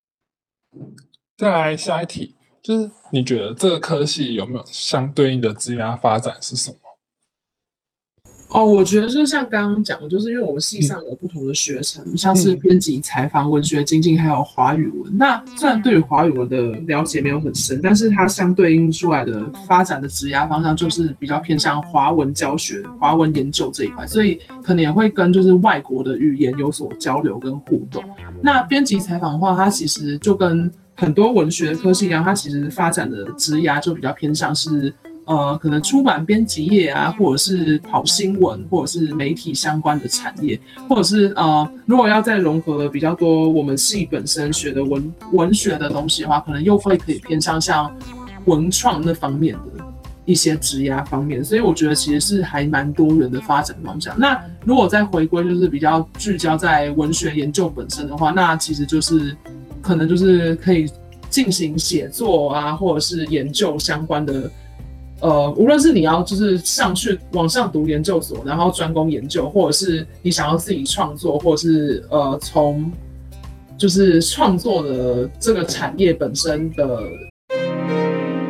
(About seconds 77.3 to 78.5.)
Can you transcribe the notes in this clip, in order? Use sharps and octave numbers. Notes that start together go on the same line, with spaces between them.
C#3 F3 C4 D#4 C5
A#4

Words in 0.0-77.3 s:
再来下一题，就是你觉得这个科系有没有相对应的职业发展是什么？哦，我觉得就像刚刚讲的，就是因为我们系上有不同的学程，像是编辑、采访、文学、经济，还有华语文。那虽然对于华语文的了解没有很深，但是它相对应出来的发展的职涯方向就是比较偏向华文教学、华文研究这一块，所以可能也会跟就是外国的语言有所交流跟互动。那编辑采访的话，它其实就跟很多文学科系一样，它其实发展的职涯就比较偏向是。呃，可能出版编辑业啊，或者是跑新闻，或者是媒体相关的产业，或者是呃，如果要再融合比较多我们系本身学的文文学的东西的话，可能又会可以偏向像文创那方面的一些职涯方面。所以我觉得其实是还蛮多元的发展方向。那如果再回归就是比较聚焦在文学研究本身的话，那其实就是可能就是可以进行写作啊，或者是研究相关的。呃，无论是你要就是上去往上读研究所，然后专攻研究，或者是你想要自己创作，或者是呃从就是创作的这个产业本身的